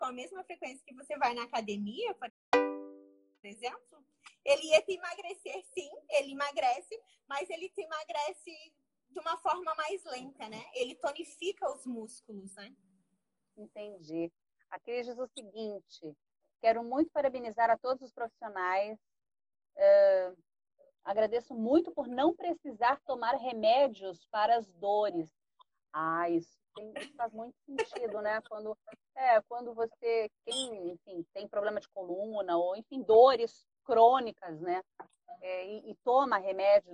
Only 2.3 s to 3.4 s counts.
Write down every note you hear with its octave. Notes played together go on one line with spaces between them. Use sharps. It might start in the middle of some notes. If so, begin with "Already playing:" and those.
D4 G4 B4